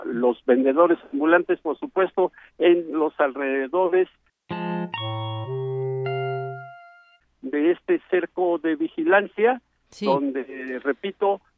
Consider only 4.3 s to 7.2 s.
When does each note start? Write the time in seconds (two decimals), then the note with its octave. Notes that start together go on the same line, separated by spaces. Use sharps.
4.51 F3 G#3 A5
4.94 A2 A#5 C#6
5.46 C3
6.06 F5